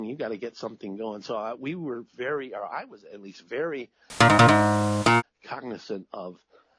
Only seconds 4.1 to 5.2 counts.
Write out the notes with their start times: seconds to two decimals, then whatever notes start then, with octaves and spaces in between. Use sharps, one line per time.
4.20 A#2
4.30 G#2
4.39 A#2
4.48 G#2
5.06 A#2